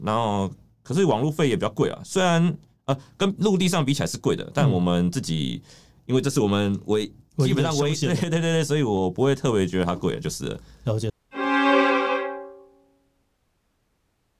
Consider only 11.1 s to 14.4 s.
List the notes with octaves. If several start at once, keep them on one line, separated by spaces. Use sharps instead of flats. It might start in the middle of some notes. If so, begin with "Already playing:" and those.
C#4 G4 C5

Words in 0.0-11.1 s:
然后，可是网路费也比较贵啊，虽然呃，跟陆地上比起来是贵的，但我们自己。嗯因为这是我们唯基本上唯一，对对对对，所以我不会特别觉得它贵，就是了，了解。